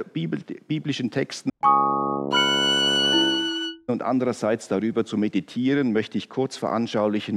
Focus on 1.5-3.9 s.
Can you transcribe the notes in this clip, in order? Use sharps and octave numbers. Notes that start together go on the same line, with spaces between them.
C#2 G#5 C#6 D#6
B5 F6 F#6 C#7
E4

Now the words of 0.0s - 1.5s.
Bibel, biblischen Texten